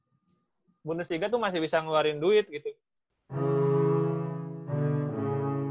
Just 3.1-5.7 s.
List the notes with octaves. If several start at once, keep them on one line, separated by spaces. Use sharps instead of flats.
C#3 E3
B2 D3
A2 C#3